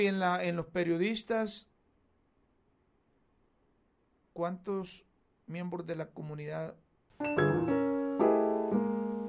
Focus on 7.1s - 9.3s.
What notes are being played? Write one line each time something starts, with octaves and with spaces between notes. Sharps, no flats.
D4 E7
G1 F4 G#4 E6 G#6
E2 A#2
C#4 A#4
A3 E4 G4 G#4 B4 D#5
G#3 A#3